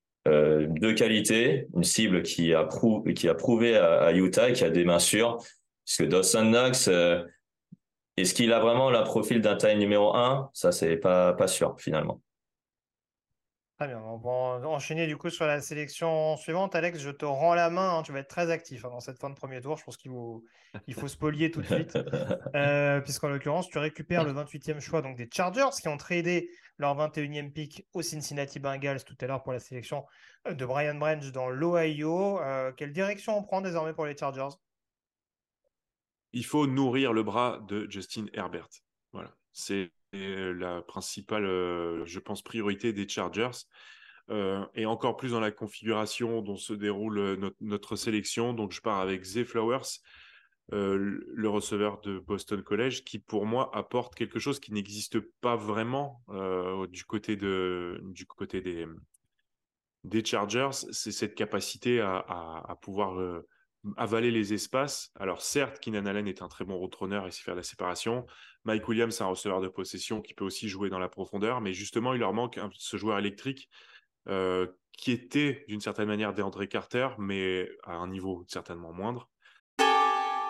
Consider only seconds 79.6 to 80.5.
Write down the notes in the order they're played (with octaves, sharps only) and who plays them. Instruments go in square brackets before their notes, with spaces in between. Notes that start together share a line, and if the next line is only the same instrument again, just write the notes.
[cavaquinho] G4 A4 G#5 D6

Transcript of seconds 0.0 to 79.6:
euh, de qualité, une cible qui a, prouvé à, Utah et qui a des mains sûres. Parce que Dawson Knox, euh, est-ce qu'il a vraiment le profil d'un taille numéro 1 Ça, c'est pas, pas sûr finalement. Très bien, on va enchaîner du coup sur la sélection suivante. Alex, je te rends la main, hein. tu vas être très actif hein, dans cette fin de premier tour. Je pense qu'il faut, il faut spolier tout de suite, euh, puisqu'en l'occurrence, tu récupères le 28e choix donc des Chargers qui ont tradé leur 21e pick au Cincinnati Bengals tout à l'heure pour la sélection euh, de Brian Branch dans l'Ohio. Euh, quelle direction on prend désormais pour les Chargers? Il faut nourrir le bras de Justin Herbert. Voilà, c'est la principale, euh, je pense, priorité des Chargers. Euh, et encore plus dans la configuration dont se déroule notre, sélection. Donc, je pars avec Zay Flowers, le receveur de Boston College, qui pour moi apporte quelque chose qui n'existe pas vraiment du côté de du côté des Chargers. C'est cette capacité à pouvoir avaler les espaces. Alors certes, Keenan Allen est un très bon roadrunner et sait faire la séparation. Mike Williams, c'est un receveur de possession qui peut aussi jouer dans la profondeur, mais justement, il leur manque ce joueur électrique euh, qui était d'une certaine manière DeAndre Carter, mais à un niveau certainement moindre.